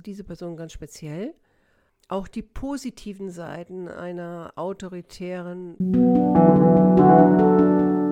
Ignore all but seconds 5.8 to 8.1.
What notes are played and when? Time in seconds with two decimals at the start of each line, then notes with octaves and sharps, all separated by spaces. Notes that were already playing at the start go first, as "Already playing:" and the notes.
Already playing: F#3
5.94 B3
6.15 D4
6.35 E3 F#3
6.48 D3
6.56 F#3
6.61 E3
6.77 F#3
6.97 D3 F#4
7.09 E3
7.18 F#3 D4
7.39 A4
7.59 D4
7.79 D4